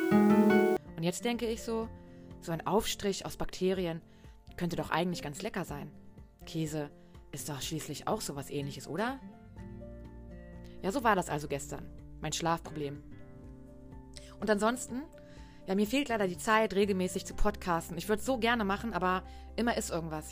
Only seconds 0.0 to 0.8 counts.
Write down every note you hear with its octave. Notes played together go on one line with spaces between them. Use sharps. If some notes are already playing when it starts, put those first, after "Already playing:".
Already playing: E4 F#4
G#3
A3
F#4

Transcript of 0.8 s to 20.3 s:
Und jetzt denke ich so, so ein Aufstrich aus Bakterien könnte doch eigentlich ganz lecker sein. Käse ist doch schließlich auch sowas ähnliches, oder? Ja, so war das also gestern. Mein Schlafproblem. Und ansonsten, ja, mir fehlt leider die Zeit, regelmäßig zu podcasten. Ich würde es so gerne machen, aber immer ist irgendwas.